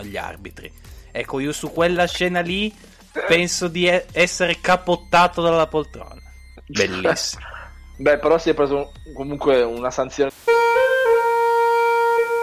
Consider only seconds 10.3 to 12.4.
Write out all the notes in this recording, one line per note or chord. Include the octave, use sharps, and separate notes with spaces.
A#4
C5
A#4
A#4